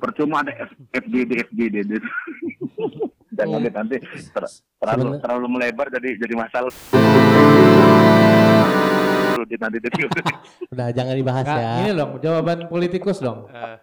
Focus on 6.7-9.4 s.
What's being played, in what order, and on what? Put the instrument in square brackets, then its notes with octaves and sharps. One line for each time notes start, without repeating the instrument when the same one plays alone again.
[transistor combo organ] A2 E3 A3 C4 E4 [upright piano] C3
[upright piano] C#3
C3
D3
F#3
G3
[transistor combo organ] G3 B3 D#4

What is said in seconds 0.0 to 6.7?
Percuma ada F- FGD FGD. Jangan Dit, nanti ter- terlalu terlalu melebar jadi jadi masalah